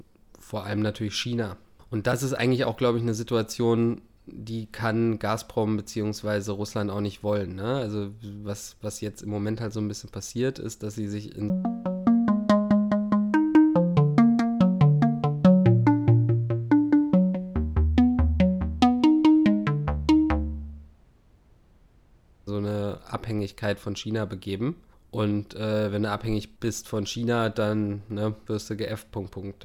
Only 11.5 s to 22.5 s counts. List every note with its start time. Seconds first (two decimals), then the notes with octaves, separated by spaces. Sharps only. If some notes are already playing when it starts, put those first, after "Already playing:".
Already playing: F#3
11.65 A#3
11.86 F#3
12.07 A#3
12.28 G#3
12.49 G#3
12.71 G#3
12.92 G#3
13.12 G#3
13.34 D#4
13.55 D#4
13.75 F3
13.97 D3
14.18 A#3
14.39 A#3
14.61 F#3
14.81 D3
15.02 A#3
15.24 D3
15.45 F#3
15.66 A#2
15.87 D4
16.08 A#2
16.29 A#2
16.50 A#2
16.71 D4
16.92 D4
17.13 F#3
17.34 F#3
17.56 D#2
17.76 D#2
17.98 B3
18.19 D#2
18.40 F#3
18.61 D#2
18.82 B3
19.04 D#4
19.25 D#4
19.46 G#3
19.67 D3
19.87 D2
20.09 D#4
20.30 D2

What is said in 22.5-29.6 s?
so eine Abhängigkeit von China begeben. Und äh, wenn du abhängig bist von China, dann ne, wirst du geäfft, Punkt, Punkt.